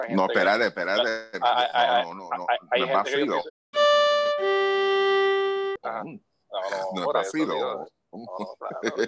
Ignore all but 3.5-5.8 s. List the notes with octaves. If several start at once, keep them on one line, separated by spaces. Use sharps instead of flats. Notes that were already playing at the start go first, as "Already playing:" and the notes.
D5
G4